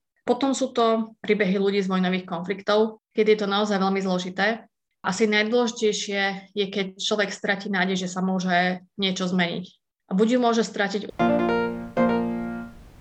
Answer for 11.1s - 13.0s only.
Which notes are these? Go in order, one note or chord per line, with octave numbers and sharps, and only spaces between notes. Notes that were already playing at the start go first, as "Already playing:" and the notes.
A#2 F3 A#3 F4
D4
F4
A#4
A#2 F3 A#3 C5
A#4